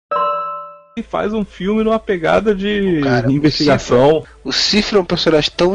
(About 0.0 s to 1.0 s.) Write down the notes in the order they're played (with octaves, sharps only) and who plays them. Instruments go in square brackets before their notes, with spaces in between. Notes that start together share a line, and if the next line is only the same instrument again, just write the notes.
[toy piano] D5 C6 [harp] E6